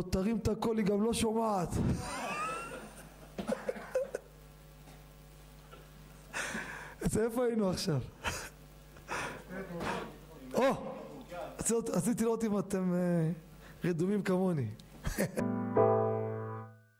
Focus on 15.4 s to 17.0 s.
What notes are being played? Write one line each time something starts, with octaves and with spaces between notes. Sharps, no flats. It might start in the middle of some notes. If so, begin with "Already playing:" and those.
Already playing: A2 G3 B3
A2 A3 G4 B4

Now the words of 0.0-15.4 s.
תרים את הקול, היא גם לא שומעת. אז איפה היינו עכשיו? או! רציתי לראות אם אתם אה, רדומים כמוני.